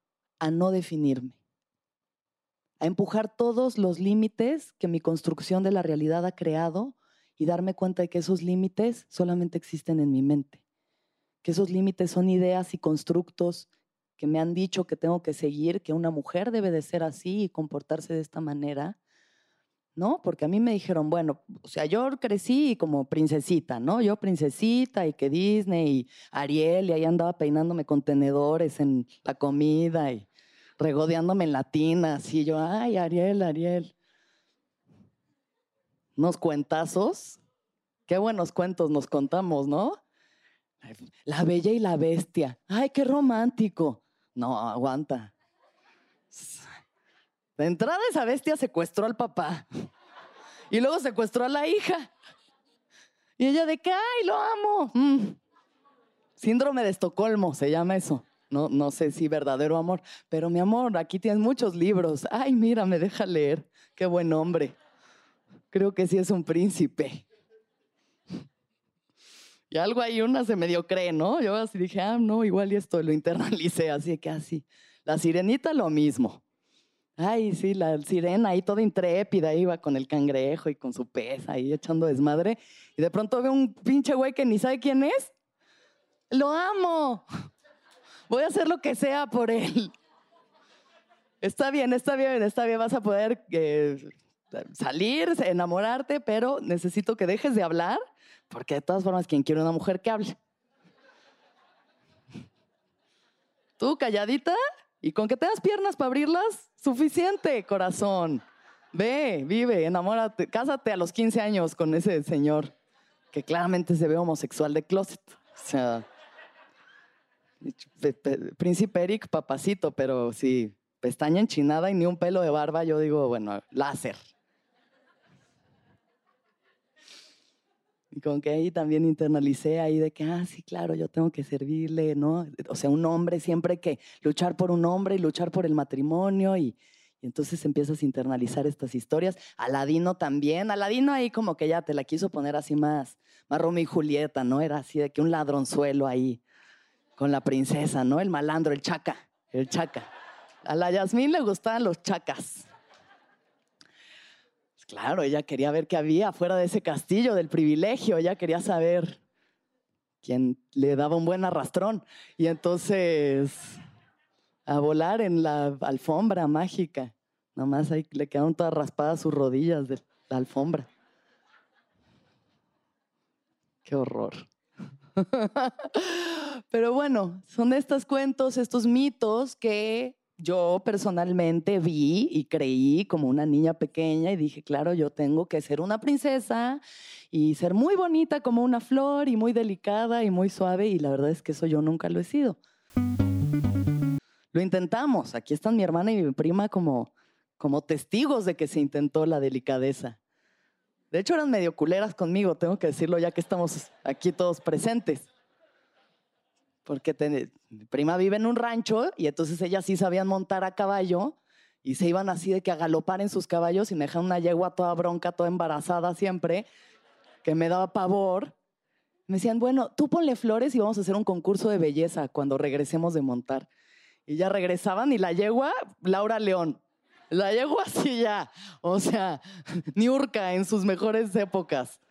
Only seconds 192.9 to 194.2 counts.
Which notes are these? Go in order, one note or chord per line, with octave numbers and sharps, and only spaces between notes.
G2 B3
G2 C#4
D3
D4
G2 B3
C#4
D3 D4
C#4